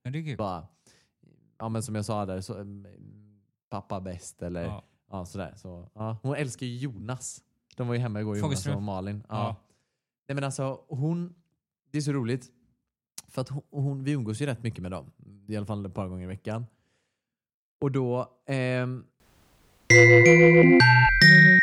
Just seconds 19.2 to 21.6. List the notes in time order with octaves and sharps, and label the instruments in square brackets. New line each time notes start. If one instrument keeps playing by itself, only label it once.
[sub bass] A#2 [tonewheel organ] F4 B4 [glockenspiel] B6 C7
[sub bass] E3 [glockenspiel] D7
[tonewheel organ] C4 F4
[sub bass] B2 [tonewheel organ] A5 F6 [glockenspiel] G6
[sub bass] F1
[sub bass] D#3 [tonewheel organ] F#3 [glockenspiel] A#6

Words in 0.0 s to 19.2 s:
Men det är kul. Bara, ja men som jag sa där, så, mm, pappa bäst eller Ja. ja. sådär. Så, ja. Hon älskar ju Jonas. De var ju hemma igår, Jonas och Malin. Ja. Nej men alltså hon, det är så roligt. För att hon, hon, vi umgås ju rätt mycket med dem. I alla fall ett par gånger i veckan. Och då, ehm,